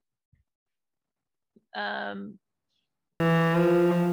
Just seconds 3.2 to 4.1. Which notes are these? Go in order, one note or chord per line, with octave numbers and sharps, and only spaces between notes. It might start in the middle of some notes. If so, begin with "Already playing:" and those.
Already playing: E3
F3